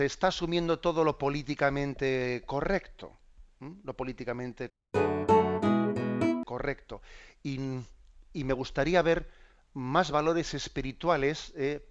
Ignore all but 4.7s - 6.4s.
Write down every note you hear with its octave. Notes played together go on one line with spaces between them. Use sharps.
F#2 D3 F#3 A3 G#4 B4
F#2 D3 F#3 A3 F#4 A4
B2 G#3 E4 G#4
B2 G#3
E4